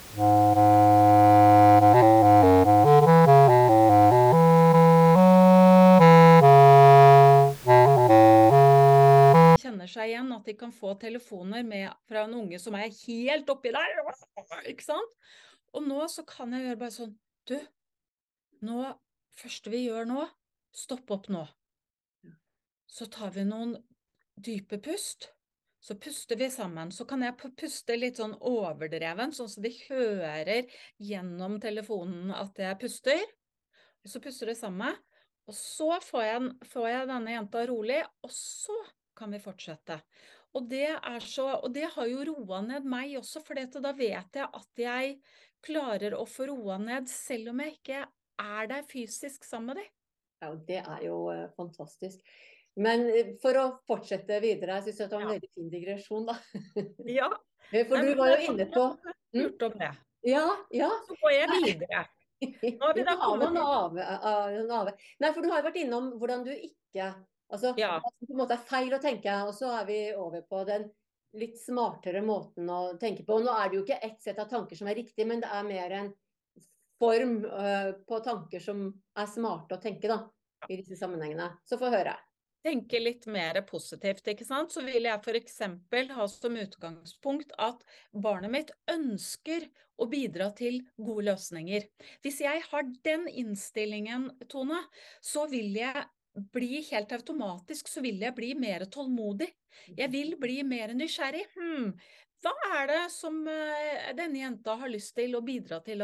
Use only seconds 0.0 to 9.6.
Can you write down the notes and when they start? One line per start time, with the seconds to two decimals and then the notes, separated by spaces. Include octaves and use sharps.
0.13 G#2
0.55 G#2
1.81 G#2
1.94 B2
2.02 A2
2.23 G#2
2.43 F#2
2.65 G#2
2.85 D3
3.02 D3
3.06 E3
3.27 C#3
3.49 B2
3.69 A2
3.90 G#2
4.11 B2
4.32 E3
4.73 E3
5.16 F#3
6.00 E3
6.42 C#3
7.66 B2
7.87 C#3
7.97 B2
8.09 A2
8.51 C#3
9.34 E3